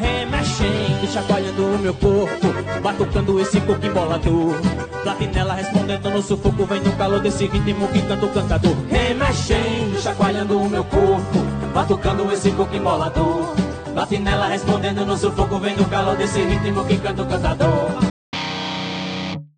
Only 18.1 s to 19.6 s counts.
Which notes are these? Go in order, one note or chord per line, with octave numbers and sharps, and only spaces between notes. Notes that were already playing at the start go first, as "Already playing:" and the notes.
F#2 D#3